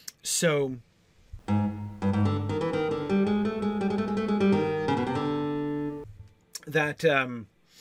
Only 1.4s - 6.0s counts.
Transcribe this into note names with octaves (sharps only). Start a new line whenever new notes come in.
G#2
G2
G#2
D3
D#3
E3
D#3
D3
G3
G#3
A3
G#3
G3
G#3
A3
G#3
A3
G#3
G3
D#3
C#3
B2
C3
D3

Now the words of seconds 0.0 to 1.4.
so